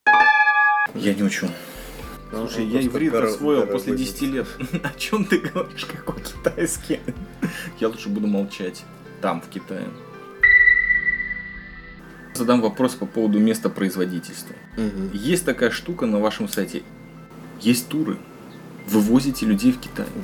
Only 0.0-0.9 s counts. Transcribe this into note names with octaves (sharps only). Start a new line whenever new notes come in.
G#5
D6
G#5